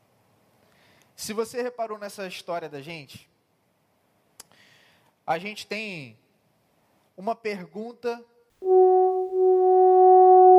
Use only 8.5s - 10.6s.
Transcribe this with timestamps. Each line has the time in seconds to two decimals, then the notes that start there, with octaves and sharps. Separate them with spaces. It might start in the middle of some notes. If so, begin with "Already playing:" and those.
8.65 F#4
9.29 F#4